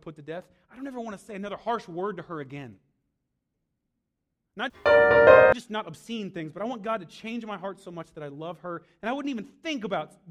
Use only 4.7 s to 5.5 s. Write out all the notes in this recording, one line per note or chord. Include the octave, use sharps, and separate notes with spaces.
A#4 D5
A#4 D5
C5 D#5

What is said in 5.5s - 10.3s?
just not obscene things, but I want God to change my heart so much that I love her. And I wouldn't even think about